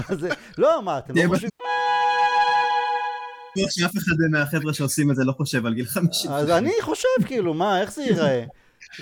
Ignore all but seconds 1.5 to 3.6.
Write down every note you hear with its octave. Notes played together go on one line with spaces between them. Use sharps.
B4 G#5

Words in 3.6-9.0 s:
תהיה בטוח שאף אחד מהחבר'ה שעושים את זה לא חושב על גיל 50. אז אני חושב, כאילו, מה, איך זה ייראה?